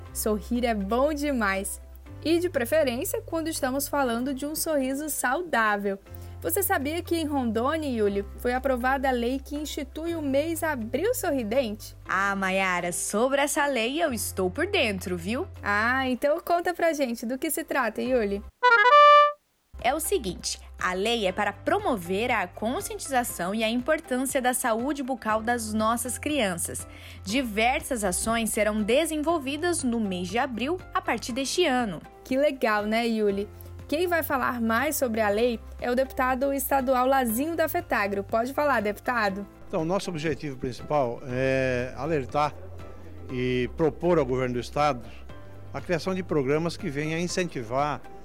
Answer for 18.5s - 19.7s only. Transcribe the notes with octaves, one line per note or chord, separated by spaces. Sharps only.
B4
A#4
G#4
B4
D5